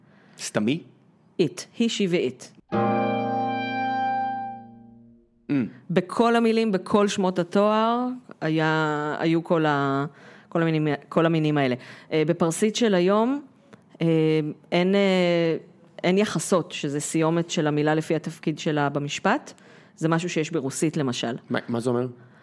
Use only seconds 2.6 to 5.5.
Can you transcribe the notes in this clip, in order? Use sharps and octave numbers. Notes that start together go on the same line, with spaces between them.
A#2 G#3 C4 G#4 G5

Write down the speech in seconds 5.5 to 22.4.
Mm. בכל המילים, בכל שמות התואר, היה, היו כל, ה, כל, המינים, כל המינים האלה. אה, בפרסית של היום, אין, אין יחסות, שזה סיומת של המילה לפי התפקיד שלה במשפט, זה משהו שיש ברוסית למשל. מה, מה זה אומר?